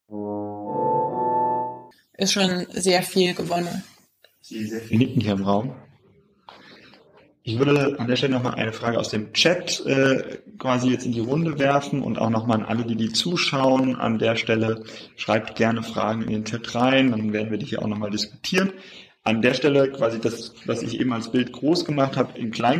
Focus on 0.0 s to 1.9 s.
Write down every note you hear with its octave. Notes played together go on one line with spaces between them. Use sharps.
G#2
C#2 A#2 D3 B4 C5 A5
B1 E2 B2 F4 A5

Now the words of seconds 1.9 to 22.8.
ist schon sehr viel gewonnen. Sie sehr viel nicken hier im Raum. Ich würde an der Stelle nochmal eine Frage aus dem Chat äh, quasi jetzt in die Runde werfen und auch nochmal an alle, die die zuschauen. An der Stelle schreibt gerne Fragen in den Chat rein, dann werden wir die hier auch nochmal diskutieren. An der Stelle quasi das, was ich eben als Bild groß gemacht habe, in klein